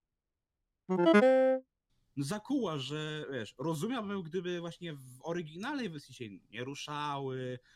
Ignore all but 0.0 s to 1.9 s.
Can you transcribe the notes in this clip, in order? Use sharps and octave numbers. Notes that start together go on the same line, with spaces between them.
F#3
F3
E4
G#3
C4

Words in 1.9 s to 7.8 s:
zakuła, że wiesz, rozumiałbym, gdyby właśnie w oryginalnej wersji się nie ruszały,